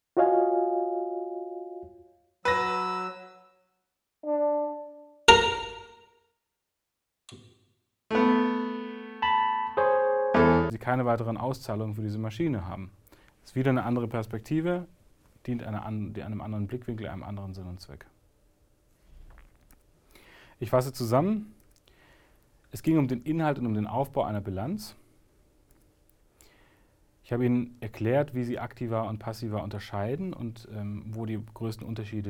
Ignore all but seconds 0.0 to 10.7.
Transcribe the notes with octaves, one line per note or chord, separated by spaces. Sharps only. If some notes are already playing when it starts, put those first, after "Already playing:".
F4 F#4 C#5 D#5 F5 G#5
F#3 B4 E6 A#6
D4
A#4 A#5
A3 B3
A5 B5
G#4 C5 C#5
E2 A4